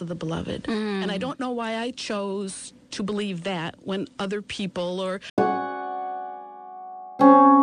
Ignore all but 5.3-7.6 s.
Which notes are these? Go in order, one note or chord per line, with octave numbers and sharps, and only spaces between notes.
D5 F#5 G#5 C#6
C4 C#4 C5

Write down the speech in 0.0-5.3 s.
of the beloved. Mm. And I don't know why I chose to believe that when other people or